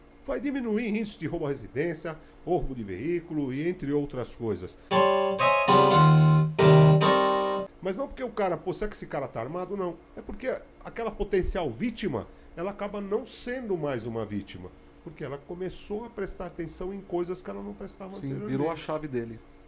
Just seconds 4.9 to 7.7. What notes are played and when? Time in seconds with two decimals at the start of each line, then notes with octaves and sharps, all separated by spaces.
4.91 G3 C#5 A5 C6
5.39 C5 C#5 D#5 E5 G#5
5.68 C#3 G3 B3 C4 F4
5.90 D#2 F4 F5 F#5 C6
6.59 D#2 C3 G3 G4 A#4
7.01 G3 C4 D#4 A#4 A5 C#6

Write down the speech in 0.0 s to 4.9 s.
vai diminuir índice de roubo à residência, roubo de veículo e entre outras coisas.